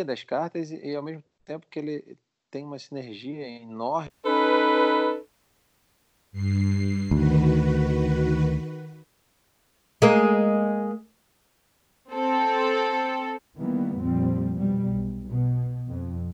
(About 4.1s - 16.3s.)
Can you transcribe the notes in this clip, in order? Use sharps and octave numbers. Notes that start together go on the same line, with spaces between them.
C#4 D#4 A4 B4
G2 C7
D2 D#3 F#4 B4
G#3 A#3
C4 A4
D#3 E3 G3 A#3 B3
F2 A#2 F3 G3 C4
B2 G3
B1
B2
F2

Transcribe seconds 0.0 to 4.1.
das cartas e, e, ao mesmo tempo que ele tem uma sinergia enorme,